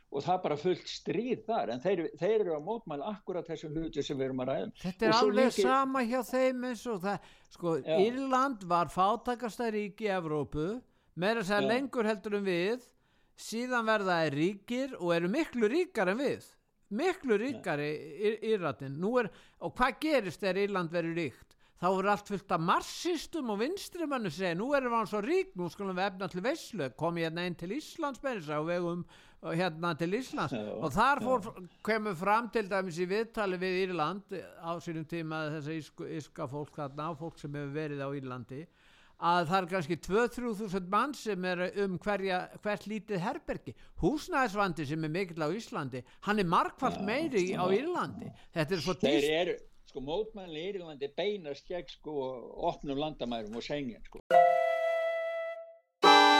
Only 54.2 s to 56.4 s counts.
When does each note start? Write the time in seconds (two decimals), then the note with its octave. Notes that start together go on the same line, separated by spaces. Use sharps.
54.31 C5 E5 F5
56.04 D4 G#4 A#4 G5 G#5 B5